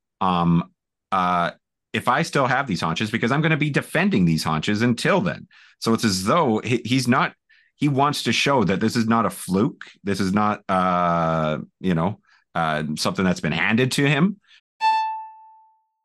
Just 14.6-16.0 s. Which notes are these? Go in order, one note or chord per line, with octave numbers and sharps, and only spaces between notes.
A5